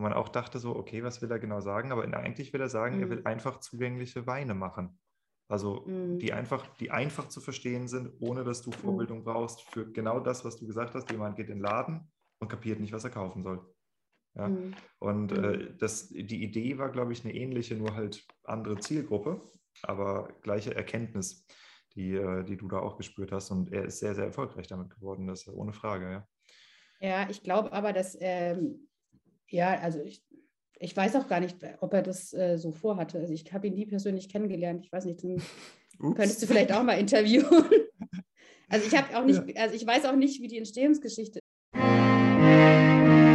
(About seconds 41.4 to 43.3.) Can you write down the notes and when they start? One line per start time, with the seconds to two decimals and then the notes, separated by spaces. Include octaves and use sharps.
41.76 A#2 G#3 C4
42.39 D#3 C4 D#4
43.02 D#3 A#3 D#4